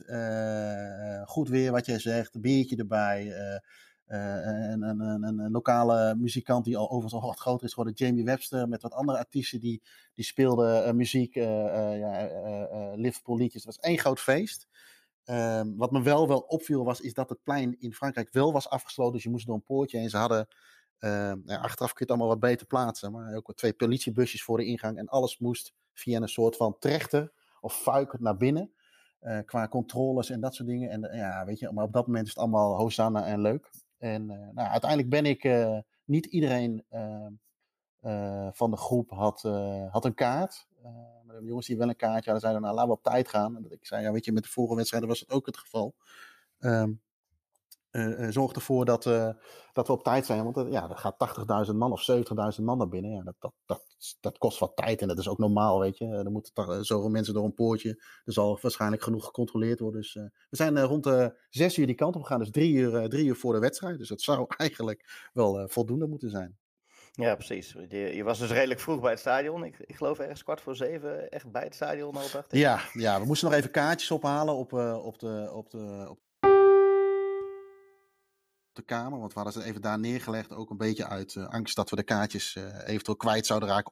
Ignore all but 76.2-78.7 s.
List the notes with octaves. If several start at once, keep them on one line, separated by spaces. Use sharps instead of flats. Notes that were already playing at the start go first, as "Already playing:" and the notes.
G4